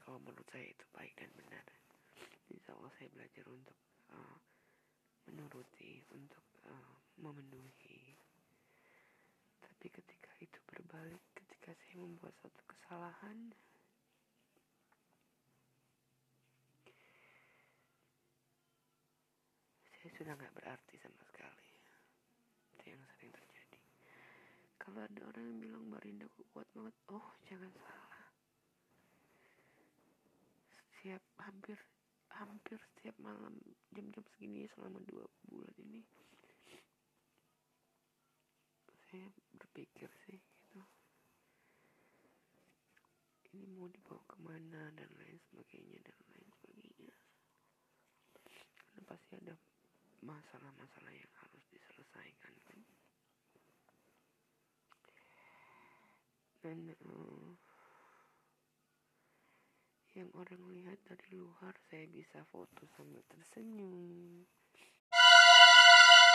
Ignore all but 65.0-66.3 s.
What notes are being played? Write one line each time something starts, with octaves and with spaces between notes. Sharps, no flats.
F5 B5 F#6